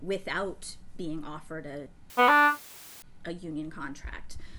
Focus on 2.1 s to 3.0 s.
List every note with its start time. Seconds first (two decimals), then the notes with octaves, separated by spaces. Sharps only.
2.18 B3
2.28 D4